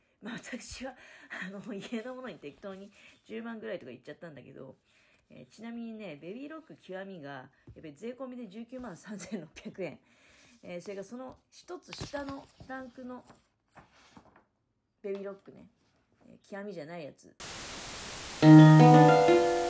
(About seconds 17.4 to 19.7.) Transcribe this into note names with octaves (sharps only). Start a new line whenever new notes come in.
D#3
D#4
B3
D4
F5
F4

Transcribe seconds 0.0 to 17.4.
まあ私はあの家のものに適当に 10万ぐらいとか言っちゃったんだけど、えーちなみにねベビーロック極みがやっぱり税込みで19万3600円、えーそれからその一つ下のランクのベビーロックね、えー極みじゃないやつ。